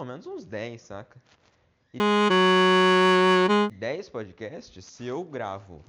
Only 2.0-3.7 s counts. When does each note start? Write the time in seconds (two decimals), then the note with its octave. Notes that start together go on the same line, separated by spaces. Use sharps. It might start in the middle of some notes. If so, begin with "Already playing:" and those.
Already playing: G#3
2.30 F#3
3.49 G#3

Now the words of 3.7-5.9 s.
10 podcasts, se eu gravo.